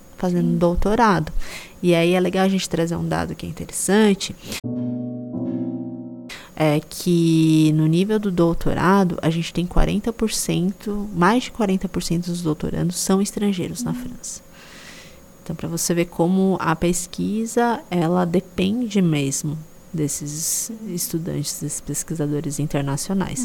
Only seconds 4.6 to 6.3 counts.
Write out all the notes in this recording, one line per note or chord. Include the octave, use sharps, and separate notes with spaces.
B2 A3 D4
B2 F#3 C4 E4